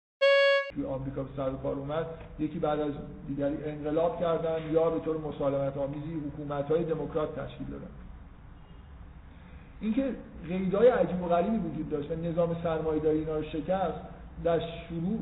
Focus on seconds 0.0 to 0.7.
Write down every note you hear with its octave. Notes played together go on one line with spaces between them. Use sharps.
C#5